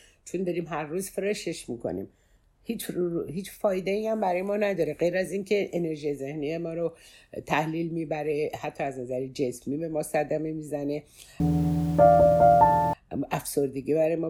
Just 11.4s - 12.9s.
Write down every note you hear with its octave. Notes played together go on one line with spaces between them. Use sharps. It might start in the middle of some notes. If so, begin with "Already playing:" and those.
Already playing: E2 D3
D5 F5
D5 F5
D5 F5
F5 A5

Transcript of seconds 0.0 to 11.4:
چون داریم هر روز فرشش می‌کنیم. هیچ, هیچ فایده ای هم برای ما نداره. غیر از اینکه انرژی ذهنی ما رو تحلیل می‌بره حتی از نظر جسمی به ما صدمه می‌زنه